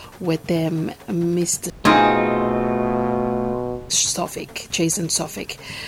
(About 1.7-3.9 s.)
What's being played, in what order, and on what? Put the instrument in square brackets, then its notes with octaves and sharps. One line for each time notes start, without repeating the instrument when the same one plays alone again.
[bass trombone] B2 [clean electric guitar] A3 F4 [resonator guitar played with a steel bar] C4 D#4 [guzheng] G#4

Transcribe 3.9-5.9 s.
Sofik, Jason Sofik.